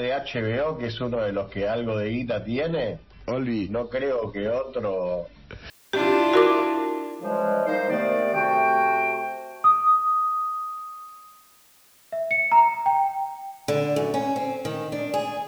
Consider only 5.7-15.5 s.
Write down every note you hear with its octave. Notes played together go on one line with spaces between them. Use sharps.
D4 E4 F4 G4
F#4 A#4 D6
C#3 E3 F3 G3 G#3
A#3 D#4 C5
D#2 C3 D#3 A3 B3 D5
C3 A3 F#4 G5
D#6
E5
C#7
A#5
G5
D3
F#2
C#4
C4
D#3
D4
G#4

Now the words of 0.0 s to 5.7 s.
de HBO, que es uno de los que algo de guita tiene, Olvi. no creo que otro